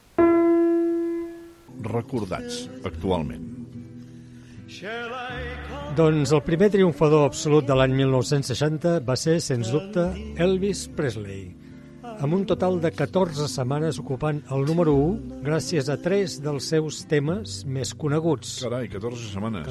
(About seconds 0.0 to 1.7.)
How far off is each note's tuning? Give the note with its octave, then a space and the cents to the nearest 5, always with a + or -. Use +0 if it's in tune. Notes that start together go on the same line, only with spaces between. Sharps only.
E4 +40